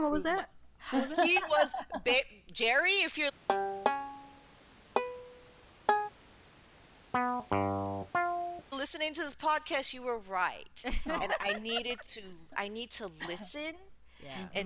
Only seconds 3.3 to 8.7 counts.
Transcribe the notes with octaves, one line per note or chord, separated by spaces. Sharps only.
G3
C#4
B4
G#4
B3
G2
F4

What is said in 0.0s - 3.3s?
what was that? He was ba- Jerry. If you're